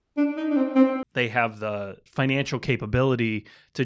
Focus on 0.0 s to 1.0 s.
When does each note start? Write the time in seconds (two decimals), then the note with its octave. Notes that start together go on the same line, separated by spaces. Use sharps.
0.17 D4
0.37 D#4
0.51 D4
0.56 C4
0.75 C4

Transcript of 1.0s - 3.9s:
they have the financial capability to